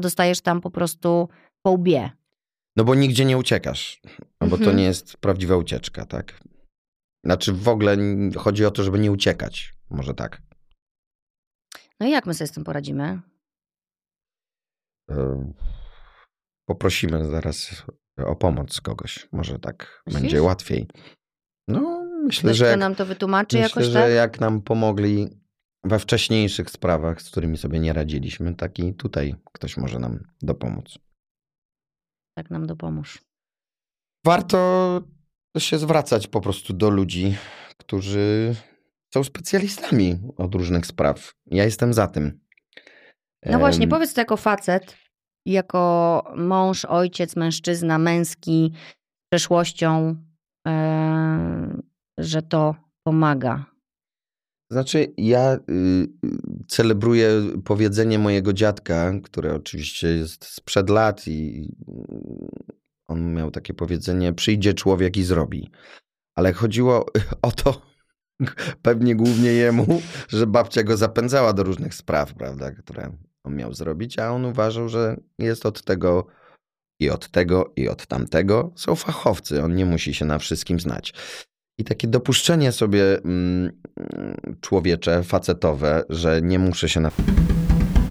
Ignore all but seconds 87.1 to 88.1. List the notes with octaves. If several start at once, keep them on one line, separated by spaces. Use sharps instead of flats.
E3
F#3
E3
E3
E3
F#3
B3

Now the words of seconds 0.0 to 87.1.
dostajesz tam po prostu po łbie. No bo nigdzie nie uciekasz, no bo to Mhm. nie jest prawdziwa ucieczka, tak? Znaczy w ogóle chodzi o to, żeby nie uciekać. Może tak. No i jak my sobie z tym poradzimy? E, Poprosimy zaraz o pomoc kogoś. Może tak Myślisz? będzie łatwiej. No, myślę, Ktoś, że jak, nam to wytłumaczy myślę, jakoś, że tak? jak nam pomogli we wcześniejszych sprawach, z którymi sobie nie radziliśmy, tak i tutaj ktoś może nam dopomóc. Tak nam dopomóż. Warto się zwracać po prostu do ludzi, którzy są specjalistami od różnych spraw. Ja jestem za tym. No właśnie, powiedz to jako facet, jako mąż, ojciec, mężczyzna, męski, przeszłością, e, że to pomaga. Znaczy, ja y, celebruję powiedzenie mojego dziadka, które oczywiście jest sprzed lat i on miał takie powiedzenie, przyjdzie człowiek i zrobi. Ale chodziło o to, pewnie głównie jemu, że babcia go zapędzała do różnych spraw, prawda, które on miał zrobić, a on uważał, że jest od tego i od tego i od tamtego. Są fachowcy, on nie musi się na wszystkim znać. I takie dopuszczenie sobie mm, człowiecze, facetowe, że nie muszę się na